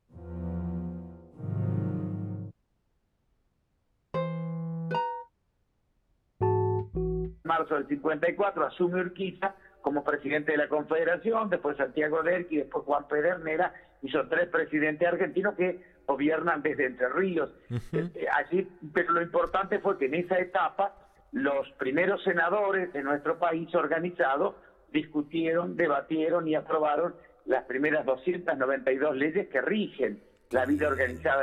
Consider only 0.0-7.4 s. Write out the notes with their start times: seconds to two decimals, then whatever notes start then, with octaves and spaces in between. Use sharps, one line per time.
0.11 E2 F3
1.34 G#2 C3 D#3 F3 F#3
4.14 E3 C5
4.91 B4 A#5
6.41 G#2 E3 F#4 G#4 A5
6.94 A1 E3 F#4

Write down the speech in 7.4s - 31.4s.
marzo del 54, asume Urquiza como presidente de la Confederación, después Santiago Derqui, después Juan Pedernera, y son tres presidentes argentinos que gobiernan desde Entre Ríos. Eh, allí, pero lo importante fue que en esa etapa los primeros senadores de nuestro país organizado discutieron, debatieron y aprobaron las primeras 292 leyes que rigen la vida organizada